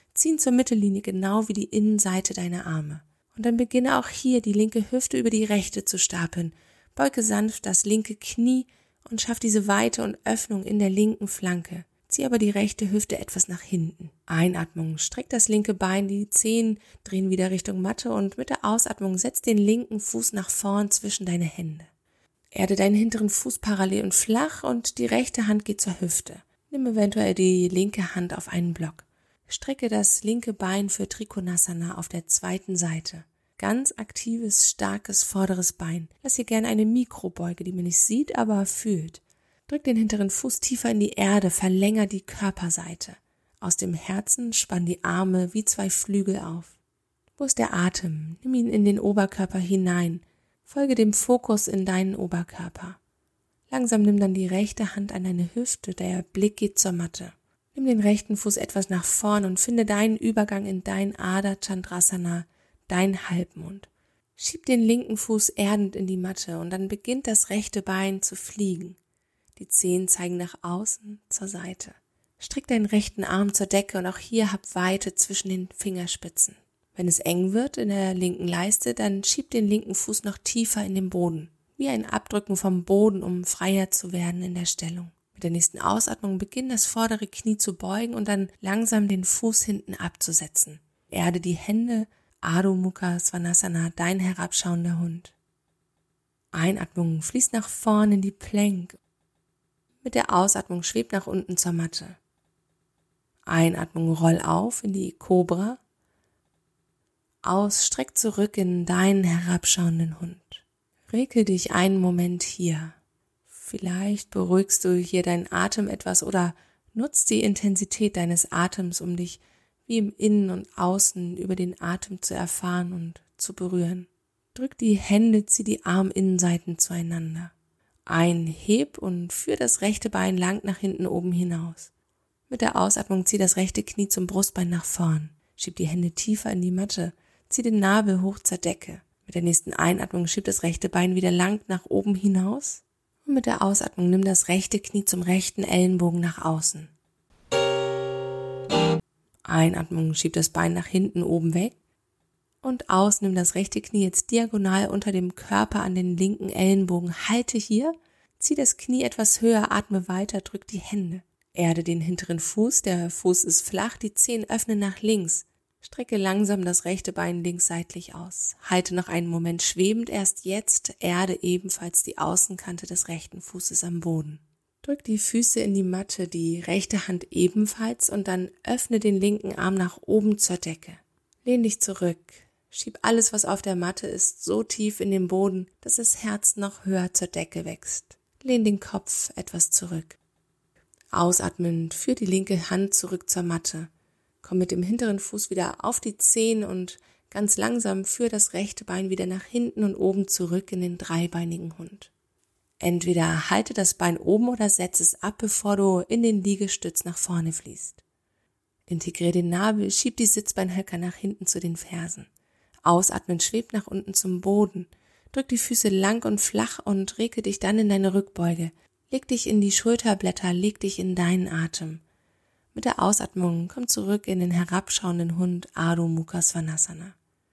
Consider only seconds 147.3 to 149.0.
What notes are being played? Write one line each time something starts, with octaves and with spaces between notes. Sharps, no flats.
C3 A#4 C#5 A#5
E3 G3 A#3 D4 E4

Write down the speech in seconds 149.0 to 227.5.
Einatmung schieb das Bein nach hinten oben weg. Und aus nimm das rechte Knie jetzt diagonal unter dem Körper an den linken Ellenbogen. Halte hier, zieh das Knie etwas höher, atme weiter, drück die Hände. Erde den hinteren Fuß, der Fuß ist flach, die Zehen öffnen nach links. Strecke langsam das rechte Bein links seitlich aus. Halte noch einen Moment schwebend, erst jetzt erde ebenfalls die Außenkante des rechten Fußes am Boden. Drück die Füße in die Matte, die rechte Hand ebenfalls und dann öffne den linken Arm nach oben zur Decke. Lehn dich zurück. Schieb alles, was auf der Matte ist, so tief in den Boden, dass das Herz noch höher zur Decke wächst. Lehn den Kopf etwas zurück. Ausatmend, führ die linke Hand zurück zur Matte. Komm mit dem hinteren Fuß wieder auf die Zehen und ganz langsam führ das rechte Bein wieder nach hinten und oben zurück in den dreibeinigen Hund. Entweder halte das Bein oben oder setze es ab, bevor du in den Liegestütz nach vorne fließt. Integriere den Nabel, schieb die Sitzbeinhöcker nach hinten zu den Fersen. Ausatmen, schwebt nach unten zum Boden. Drück die Füße lang und flach und rege dich dann in deine Rückbeuge. Leg dich in die Schulterblätter, leg dich in deinen Atem. Mit der Ausatmung komm zurück in den herabschauenden Hund Adho Mukha Svanasana.